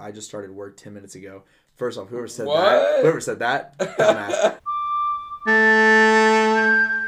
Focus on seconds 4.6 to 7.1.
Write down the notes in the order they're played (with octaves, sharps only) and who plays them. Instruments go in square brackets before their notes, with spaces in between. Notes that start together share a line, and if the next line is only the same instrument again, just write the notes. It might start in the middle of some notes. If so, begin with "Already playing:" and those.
[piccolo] D6
[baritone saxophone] A3 [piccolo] A6
[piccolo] G6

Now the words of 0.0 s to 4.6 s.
I just started work ten minutes ago. First off, whoever said that, whoever said that, dumbass.